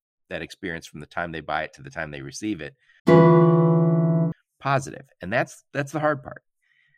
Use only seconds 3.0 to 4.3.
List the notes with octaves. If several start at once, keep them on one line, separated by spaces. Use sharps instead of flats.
D3 E3 C#4 F4 B4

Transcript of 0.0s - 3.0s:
that experience from the time they buy it to the time they receive it